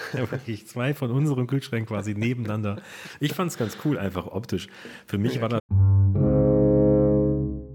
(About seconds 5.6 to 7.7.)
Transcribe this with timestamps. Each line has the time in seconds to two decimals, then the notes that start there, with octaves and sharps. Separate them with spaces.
5.71 G2
6.15 C#2 G#2 C3